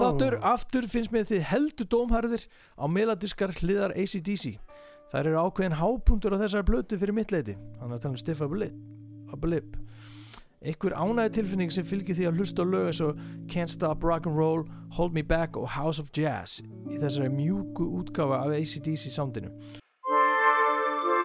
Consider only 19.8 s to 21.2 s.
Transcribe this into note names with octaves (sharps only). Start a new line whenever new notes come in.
D4 A4 C5 C6
D6
F4 A4 C5